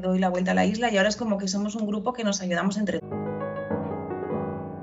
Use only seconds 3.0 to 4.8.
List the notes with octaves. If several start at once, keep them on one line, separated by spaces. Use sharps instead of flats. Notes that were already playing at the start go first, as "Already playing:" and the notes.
Already playing: G#1 G#2 D#3 F#4
G#1 G#2 D#3 G#4
B4
C#5
C#5
G#1 F#2 D#3 B4
G#4
F#4
G#4
G#1 F#2 D#3 B4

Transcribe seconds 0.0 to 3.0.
doy la vuelta a la isla y ahora es como que somos un grupo que nos ayudamos entre